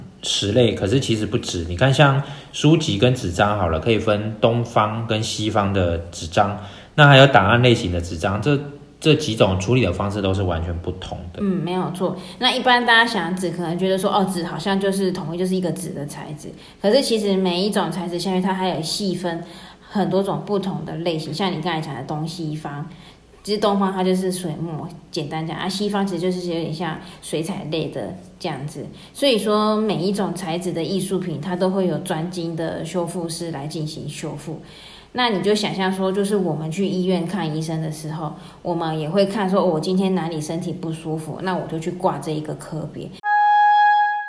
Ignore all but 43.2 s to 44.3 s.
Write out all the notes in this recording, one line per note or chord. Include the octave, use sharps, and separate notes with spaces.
G#5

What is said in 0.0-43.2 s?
十类，可是其实不止。你看，像书籍跟纸张好了，可以分东方跟西方的纸张，那还有档案类型的纸张，这。这几种处理的方式都是完全不同的。嗯，没有错。那一般大家想纸，可能觉得说，哦，纸好像就是统一就是一个纸的材质。可是其实每一种材质下面，它还有细分很多种不同的类型。像你刚才讲的东西方，其实东方它就是水墨，简单讲啊，西方其实就是有点像水彩类的这样子。所以说，每一种材质的艺术品，它都会有专精的修复师来进行修复。那你就想象说，就是我们去医院看医生的时候，我们也会看说，我今天哪里身体不舒服，那我就去挂这一个科别。